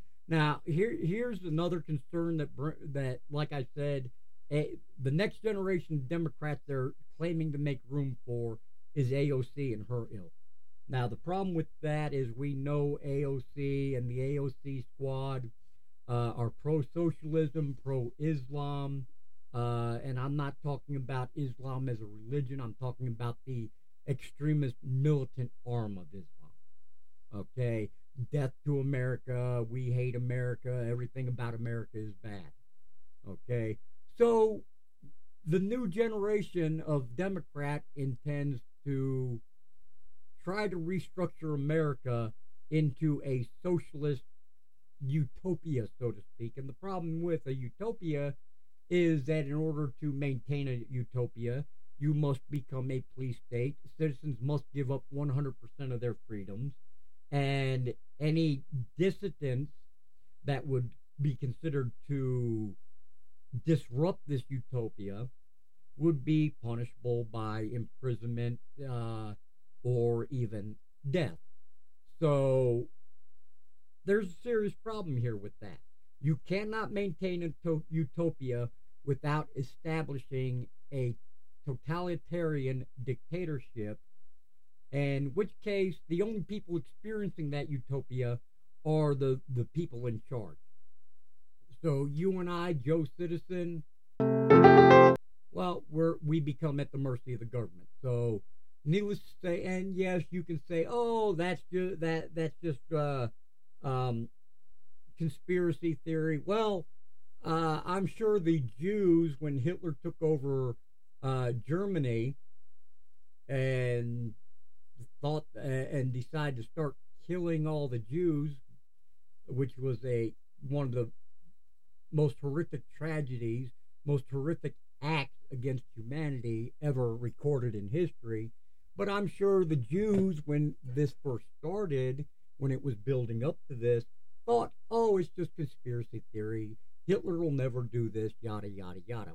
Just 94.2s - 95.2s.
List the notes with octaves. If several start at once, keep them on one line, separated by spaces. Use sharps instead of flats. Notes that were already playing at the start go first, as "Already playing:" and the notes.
Already playing: C3 A3
C3 F3 A3 A4
G4
G4
C5